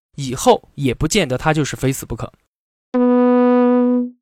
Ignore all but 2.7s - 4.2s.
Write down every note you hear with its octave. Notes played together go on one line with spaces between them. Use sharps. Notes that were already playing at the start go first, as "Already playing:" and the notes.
B3